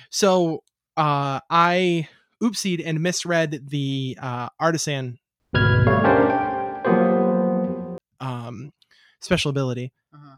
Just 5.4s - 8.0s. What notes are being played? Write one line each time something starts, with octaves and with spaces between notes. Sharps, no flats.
G#1 D2 B2 B4 F6 G#6
G3 A3 C#5 F5
C#4 D4 G4 A#4 C5 D5
G5
F3 F#3 A#3 B3 G4 C5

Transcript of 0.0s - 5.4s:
so uh, I oopsied and misread the uh, artisan